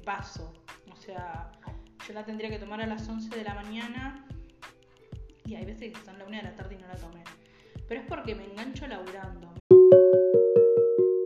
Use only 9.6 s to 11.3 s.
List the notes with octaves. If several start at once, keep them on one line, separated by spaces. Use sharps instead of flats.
F#4
C#5
C#5
A#4
A#4
A#4
F#4